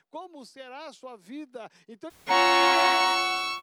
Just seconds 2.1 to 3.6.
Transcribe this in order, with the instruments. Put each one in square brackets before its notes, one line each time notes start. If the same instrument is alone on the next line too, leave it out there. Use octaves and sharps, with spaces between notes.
[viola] C#4 F4 [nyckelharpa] F#5 [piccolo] A#5 [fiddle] C#6 E6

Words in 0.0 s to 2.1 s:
como será a sua vida. Então,